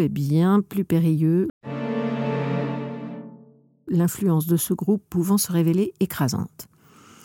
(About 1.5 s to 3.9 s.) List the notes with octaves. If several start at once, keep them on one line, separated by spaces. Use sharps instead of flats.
C#3 F3 A3 A#3 D4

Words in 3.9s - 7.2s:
l'influence de ce groupe pouvant se révéler écrasante.